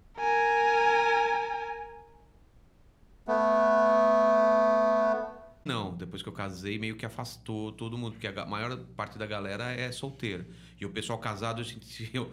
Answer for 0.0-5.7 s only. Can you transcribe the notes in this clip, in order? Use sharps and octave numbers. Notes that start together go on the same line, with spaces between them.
A#4 G#5
A3 B3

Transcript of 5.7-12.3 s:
não. Depois que eu casei, meio que afastou todo mundo, porque a maior parte da galera é solteira. E o pessoal casado a gente se